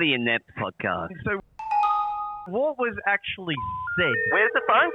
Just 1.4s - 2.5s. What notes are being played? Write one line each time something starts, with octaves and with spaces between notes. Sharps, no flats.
A5
G#5
D#6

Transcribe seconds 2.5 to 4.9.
what was actually said? Where's the phone